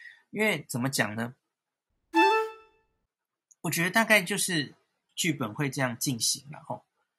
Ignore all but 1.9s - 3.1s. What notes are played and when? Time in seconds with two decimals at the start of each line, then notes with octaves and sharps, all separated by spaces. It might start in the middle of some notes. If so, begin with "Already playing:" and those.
2.14 E4 A5
2.22 G4
2.31 A4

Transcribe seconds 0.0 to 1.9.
因为怎么讲呢？